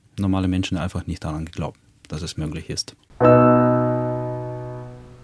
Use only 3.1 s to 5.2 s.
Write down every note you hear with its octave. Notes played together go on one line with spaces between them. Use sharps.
B2 B3 D#4 E6